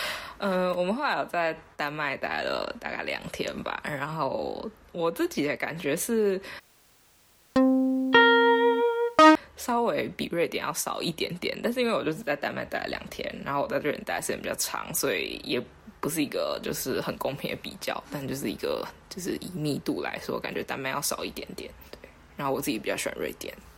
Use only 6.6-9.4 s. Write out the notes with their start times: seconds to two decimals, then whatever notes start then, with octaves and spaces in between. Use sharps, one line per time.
7.56 C4
8.14 A#4
9.19 D#4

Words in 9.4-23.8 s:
稍微比瑞典要少一点点，但是因为我就只在丹麦待了两天，然后我在瑞典待时间比较长，所以也不是一个就是很公平的比较，但就是一个就是以密度来说，感觉丹麦要少一点点，对，然后我自己比较喜欢瑞典，